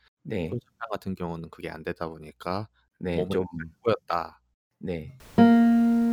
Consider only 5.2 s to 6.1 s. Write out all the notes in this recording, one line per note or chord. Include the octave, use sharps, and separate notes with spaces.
A#3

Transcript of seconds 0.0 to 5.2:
네. 콘솔판 같은 경우는 그게 안 되다 보니까 네. 몸은 좀안 꼬였다. 네.